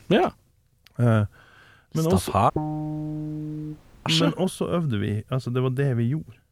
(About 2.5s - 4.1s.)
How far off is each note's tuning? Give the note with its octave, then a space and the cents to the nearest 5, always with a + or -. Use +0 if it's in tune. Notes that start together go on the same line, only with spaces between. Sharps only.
D#3 -35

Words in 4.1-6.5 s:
men også øvde vi. Altså, det var det vi gjorde.